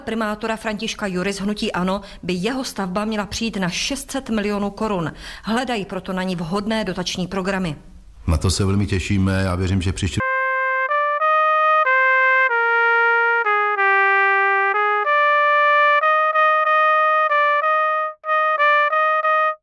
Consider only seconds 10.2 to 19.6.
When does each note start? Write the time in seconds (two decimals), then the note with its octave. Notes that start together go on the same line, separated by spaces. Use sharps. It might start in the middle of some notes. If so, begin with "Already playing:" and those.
Already playing: C5
10.88 D5
11.20 D#5
11.85 C5
12.49 A#4
13.45 G#4
13.77 G4
14.74 G#4
15.05 D5
16.01 D#5
16.33 D#5
16.65 D#5
17.29 D5
17.61 D#5
18.26 D#5
18.58 D5
18.90 D#5
19.23 D#5